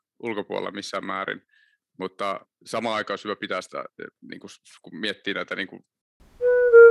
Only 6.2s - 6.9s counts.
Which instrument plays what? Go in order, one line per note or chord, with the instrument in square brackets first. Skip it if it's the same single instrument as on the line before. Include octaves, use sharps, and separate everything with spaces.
[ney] B4
A#4